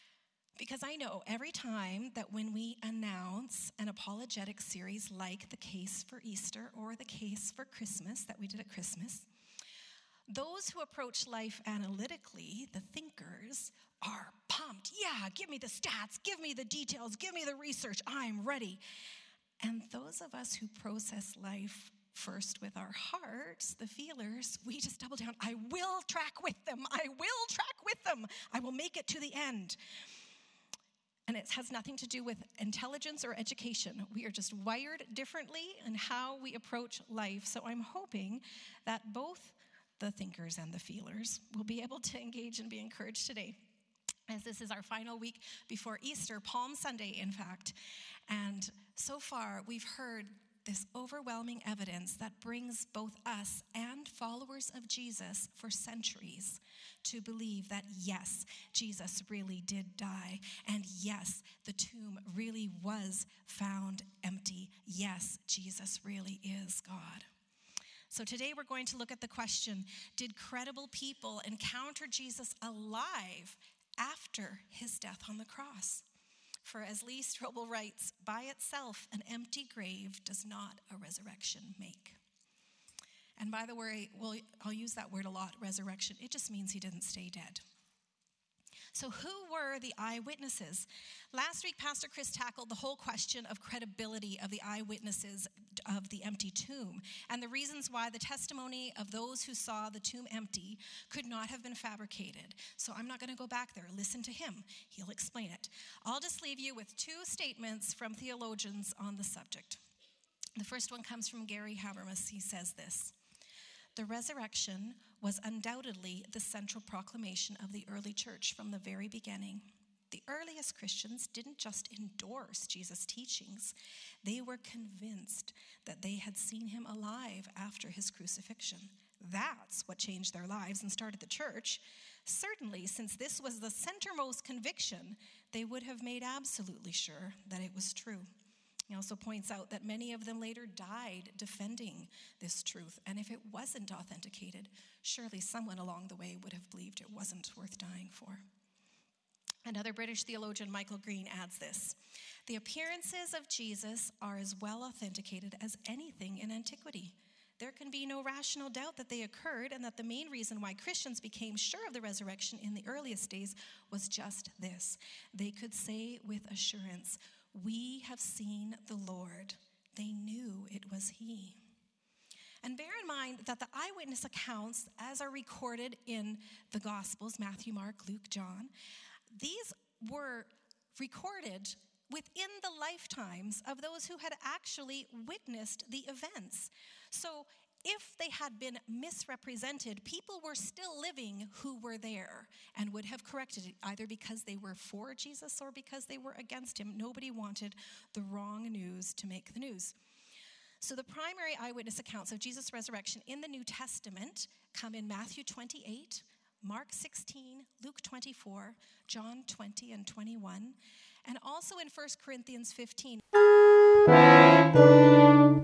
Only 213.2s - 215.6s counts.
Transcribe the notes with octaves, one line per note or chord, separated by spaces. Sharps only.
G#4 B5 F6 A6
D#3 F3 B3 C#4 E4
C#3 D4 D#4 A4 B4